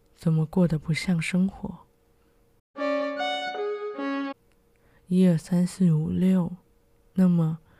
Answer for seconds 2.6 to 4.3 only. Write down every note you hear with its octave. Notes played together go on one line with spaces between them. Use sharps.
C#4 D5
F#5
G#4
C#4